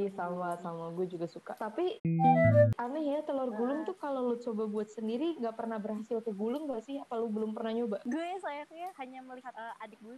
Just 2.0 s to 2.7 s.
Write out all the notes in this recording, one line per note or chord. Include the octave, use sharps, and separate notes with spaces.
E3
B3 G5
E5
A2
D5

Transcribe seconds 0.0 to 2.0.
Ih sama gulung. sama gue juga suka. Tapi